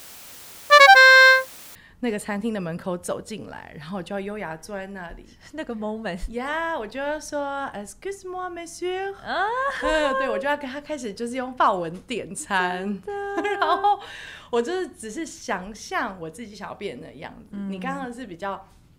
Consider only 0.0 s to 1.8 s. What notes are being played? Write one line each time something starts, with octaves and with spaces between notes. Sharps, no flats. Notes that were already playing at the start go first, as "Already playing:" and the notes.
D5
C#5
G5
C5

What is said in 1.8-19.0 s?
那个餐厅的门口走进来，然后我就要优雅坐在那里。那个 moment，yeah，，我就要说 Excuse me, Monsieur。啊，对，我就要跟他开始就是用法文点餐。然后我就是只是想象我自己想要变的样子。你刚刚是比较